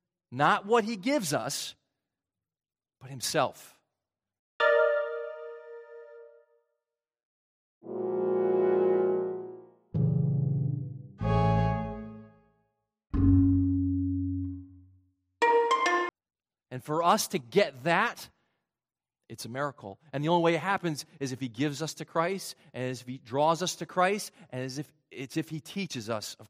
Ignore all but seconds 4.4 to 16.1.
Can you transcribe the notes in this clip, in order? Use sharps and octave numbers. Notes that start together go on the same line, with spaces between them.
A#4 D5 D#5 F6 A6
A#2 F3 G#3 E4 F#4
G2 A#2 C#3 E3
A1 A3 G#4 C#5
F#2 C#4
A#4
C6
F4